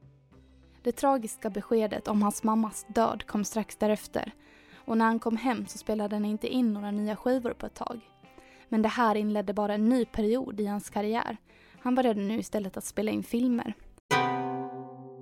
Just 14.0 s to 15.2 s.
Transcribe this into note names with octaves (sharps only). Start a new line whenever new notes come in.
C3 B3 G4 B4